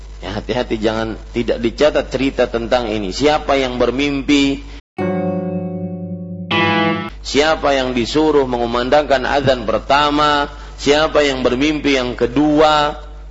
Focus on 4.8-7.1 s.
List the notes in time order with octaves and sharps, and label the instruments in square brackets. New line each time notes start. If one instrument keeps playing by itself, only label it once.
[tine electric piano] G2 F3 F#3 [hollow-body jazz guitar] F#4
[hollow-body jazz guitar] G#2 F4 [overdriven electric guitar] E3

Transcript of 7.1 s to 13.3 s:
siapa yang disuruh mengumandangkan azan pertama, siapa yang bermimpi yang kedua,